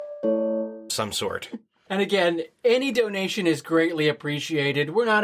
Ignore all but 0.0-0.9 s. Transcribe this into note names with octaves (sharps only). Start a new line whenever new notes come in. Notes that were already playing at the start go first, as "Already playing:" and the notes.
Already playing: D5
A3 E4 A4 C#5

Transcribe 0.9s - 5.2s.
some sort. And again, any donation is greatly appreciated. We're not